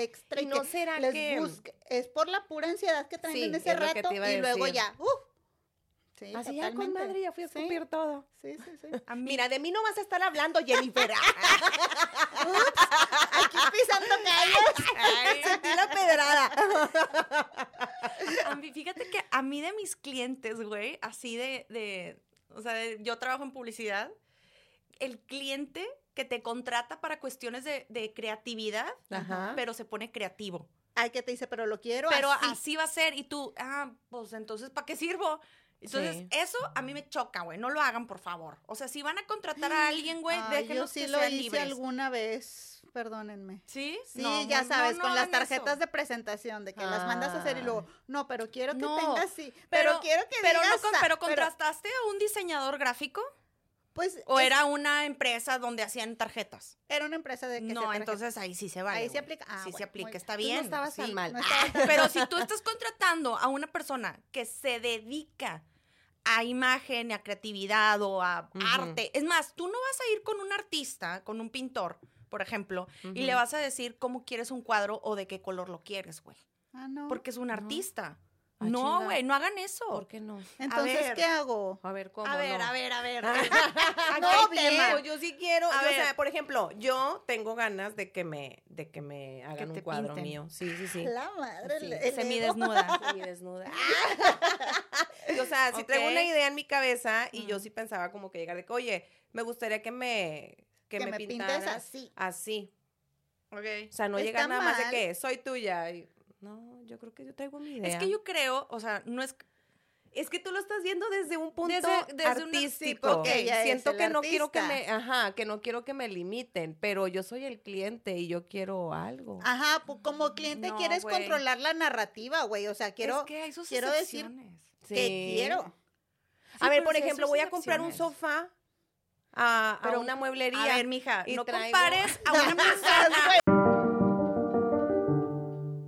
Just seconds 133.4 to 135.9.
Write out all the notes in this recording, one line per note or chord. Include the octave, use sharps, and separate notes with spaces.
G3
A#3
A#3
G3
D4
A#3
A#3
D4
G4
D3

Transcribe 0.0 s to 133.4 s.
extra y, ¿Y no que será les que- busque- Es por la pura ansiedad que traen Sí, en ese es rato y luego ya. ¡Uf! Sí, Así ya con totalmente. madre, ya fui a Sí, escupir todo. Sí, sí, sí. A mí- Mira, de mí no vas a estar hablando, Jennifer. Aquí pisando callos. Sentí la pedrada. A mí- fíjate que a mí de mis clientes, güey, así de, de, o sea, de- yo trabajo en publicidad, el cliente que te contrata para cuestiones de, de creatividad, Ajá. pero se pone creativo. Ay, que te dice, pero lo quiero Pero así. así. va a ser y tú, ah, pues entonces, ¿para qué sirvo? Entonces, Sí. eso a mí me choca, güey. No lo hagan, por favor. O sea, si van a contratar a alguien, güey, déjenlos sí que lo sean hice libres. alguna vez. Perdónenme. ¿Sí? Sí, No, ya no, sabes, no con las eso. tarjetas de presentación, de que las mandas a hacer y luego, no, pero quiero que No, tengas sí, pero, quiero que pero digas no con- pero contrastaste a un diseñador gráfico pues o es- era una empresa donde hacían tarjetas. era una empresa de que se No, entonces ahí sí se vale. Ahí se güey. aplica. Ah, sí se aplica, está bien. Tú no estabas tan mal. no estaba tan- Pero si tú estás contratando a una persona que se dedica a imagen, a creatividad o a arte, es más, tú no vas a ir con un artista, con un pintor, por ejemplo, y le vas a decir cómo quieres un cuadro o de qué color lo quieres, güey. Ah, no. Porque es un artista. Ah, no, güey, no hagan eso. ¿Por qué no? Entonces, ver. ¿qué hago? A ver, ¿cómo A ver, no? a ver, a ver. no, bien, tema. yo sí quiero, A yo, o sea, por ejemplo, yo tengo ganas de que me, de que me hagan un cuadro pinten. mío. Sí, sí, sí. La madre. Sí, el- ego. Semidesnuda. desnuda. o sea, si traigo una idea en mi cabeza y yo sí pensaba como que llegar de que, oye, me gustaría que me, que Que me, me pintes así. Así. Ok. O sea, no Está llegar nada más de que soy tuya. y- no, yo creo que yo traigo mi idea. Es que yo creo, o sea, no es Es que tú lo estás viendo desde un punto Desde- desde sí, artístico. ella es Siento que no quiero que me, ajá, que no quiero que me limiten, pero yo soy el cliente y yo quiero algo. Ajá, pu- como cliente No, quieres controlar la narrativa, güey. O sea, quiero, es que hay sus quiero decir excepciones. que Sí. quiero. a ver, por sí ejemplo, voy a comprar un sofá a, a una mueblería. A ver, mija, y no traigo- compares a una persona,